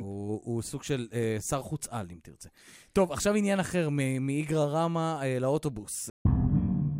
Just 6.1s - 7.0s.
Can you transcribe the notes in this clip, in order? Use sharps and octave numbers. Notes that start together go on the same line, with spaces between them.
E1 C2 G#2
D3 F#3 A#3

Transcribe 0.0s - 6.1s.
הוא, הוא סוג של אה, שר חוץ על, אם תרצה. טוב, עכשיו עניין אחר, מאיגרא רמא אה, לאוטובוס.